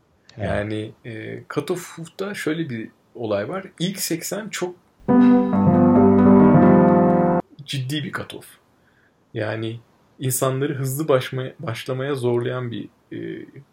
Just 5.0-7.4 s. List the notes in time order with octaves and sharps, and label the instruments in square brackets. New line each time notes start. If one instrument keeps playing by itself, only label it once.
[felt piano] G3 [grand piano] B3
[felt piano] B3
G2
[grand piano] F3
[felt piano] B3
[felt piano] G2 [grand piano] G3
[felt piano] B3
[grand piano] G3
[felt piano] D#3
[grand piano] F3
[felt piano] G3